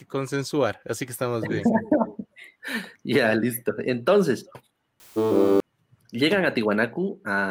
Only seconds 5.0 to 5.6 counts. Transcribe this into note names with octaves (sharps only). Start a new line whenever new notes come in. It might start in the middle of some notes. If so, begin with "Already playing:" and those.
A2
G2